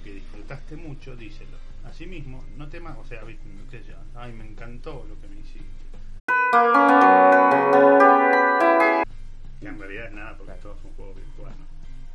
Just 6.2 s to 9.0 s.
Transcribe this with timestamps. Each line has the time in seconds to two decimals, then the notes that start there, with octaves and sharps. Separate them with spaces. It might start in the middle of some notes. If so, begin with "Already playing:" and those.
6.28 B4
6.53 A#3
6.74 C#4
6.88 B3
7.01 F#3
7.32 B4
7.51 C#3
7.73 B3
8.00 G4
8.33 B5
8.60 E4
8.80 G#4